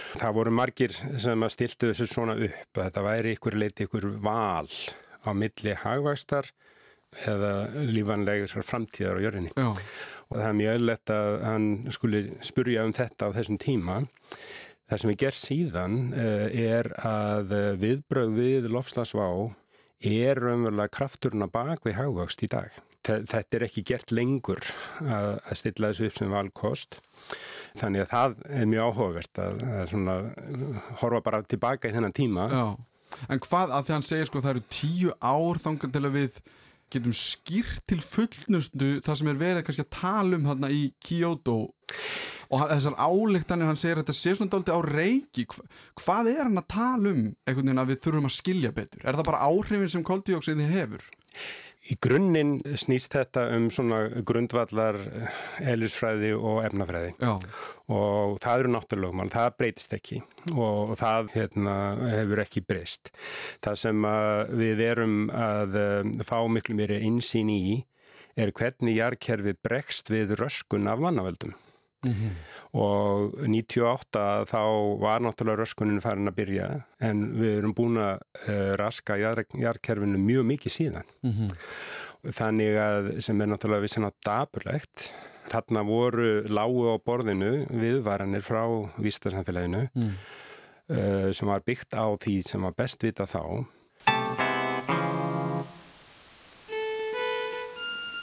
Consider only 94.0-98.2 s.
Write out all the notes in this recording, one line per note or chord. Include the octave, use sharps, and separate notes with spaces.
B1 C3 A3 G4 A4 A5
C3 G#3 B3 E4
C#3 E3 F3 G#3
A4
A4 B4
F6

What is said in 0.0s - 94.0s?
Það voru margir sem að stiltu þessu svona upp að þetta væri ykkur leiti ykkur val á milli hagvöxtar eða lífanlegur framtíðar á jörðinni. Já og það er mjög öllett að hann skuli spurja um þetta á þessum tíma. Það sem við gerð síðan eh, er að viðbröð við lofslagsvá er raunverulega krafturna bak við hagvöxt í dag. Þetta er ekki gert lengur að stilla þessu upp sem valkost. Þannig að það er mjög áhugavert að, að horfa bara tilbaka í þennan tíma. Já. En hvað að því hann segir sko það eru tíu ár þangan til að við getum skýrt til fullnustu það sem er verið kannski að tala um þarna í Kyoto og þessar álíktanir hann segir að þetta sé svona daldi á reiki hvað er hann að tala um einhvern veginn að við þurfum að skilja betur er það bara áhrifin sem koldioksiði hefur? Í grunninn snýst þetta um svona grundvallar elisfræði og efnafræði Já. og það eru náttúrulega, það breytist ekki og það hérna, hefur ekki breyst. Það sem við erum að eh, fá miklu mér einsýn í er hvernig jarðkerfi bregst við röskun af mannavöldum. Mm -hmm. og 98 þá var náttúrulega röskunin farin að byrja en við erum búin að uh, raska jarðkerfinu mjög mikið síðan mm -hmm. þannig að sem er náttúrulega vissin á daburlegt þarna voru lágu á borðinu viðvaranir frá vístasamfélaginu mm. uh, sem var byggt á því sem var best vita þá